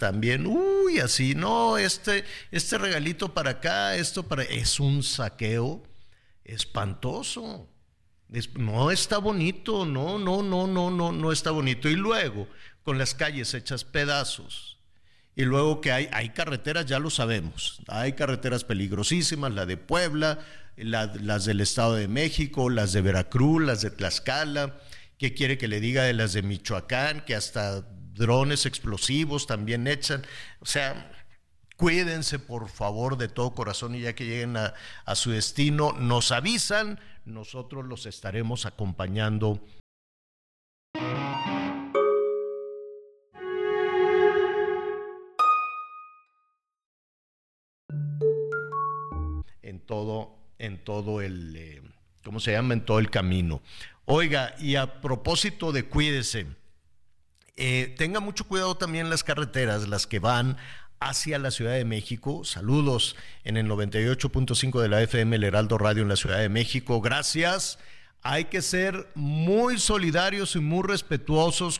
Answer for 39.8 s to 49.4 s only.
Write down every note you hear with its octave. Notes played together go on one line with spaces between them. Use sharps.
B2 D#4
C#3
A#5
G3 C#4
G#4 C#5 D#6
F#4 G#4
D#6
D3
A4
F6
C#6
D#2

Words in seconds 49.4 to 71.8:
en todo, en todo el, eh, ¿cómo se llama? En todo el camino. Oiga, y a propósito de cuídese, eh, tenga mucho cuidado también las carreteras, las que van hacia la Ciudad de México. Saludos en el 98.5 de la FM, el Heraldo Radio en la Ciudad de México. Gracias. Hay que ser muy solidarios y muy respetuosos